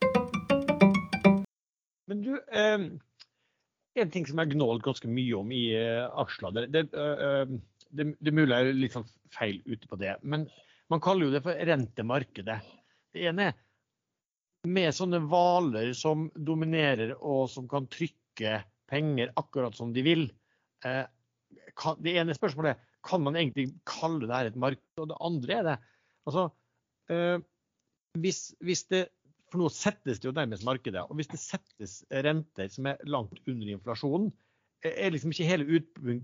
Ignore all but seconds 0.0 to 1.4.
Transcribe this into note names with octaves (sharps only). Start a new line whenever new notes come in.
C5
B3
D6
C#4
D4
G3
C#6
G5
G3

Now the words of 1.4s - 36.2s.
Men du, eh, en ting som jeg gnålt ganske mye om i eh, aksjer det, det, det, det, er mulig jeg er litt sånn feil ute på det, men man kaller jo det for rentemarkedet. Det ene er med sånne hvaler som dominerer og som kan trykke penger akkurat som de vil. Eh, det ene spørsmålet er kan man egentlig kalle det her et marked, og det andre er det altså, øh, hvis, hvis det For nå settes det jo nærmest markedet. Og hvis det settes renter som er langt under inflasjonen, er liksom ikke hele